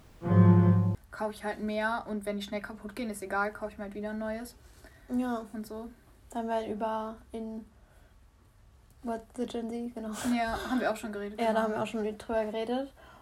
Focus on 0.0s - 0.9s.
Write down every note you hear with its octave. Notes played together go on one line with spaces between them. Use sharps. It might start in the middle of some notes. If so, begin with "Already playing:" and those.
G#2 F3 F#3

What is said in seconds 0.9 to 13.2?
kaufe ich halt mehr und wenn die schnell kaputt gehen, ist egal, kaufe ich mir halt wieder ein neues. Ja. Und so. Dann werden über in What the Gen Z, genau. Ja, haben wir auch schon geredet. Ja, genau. da haben wir auch schon drüber geredet.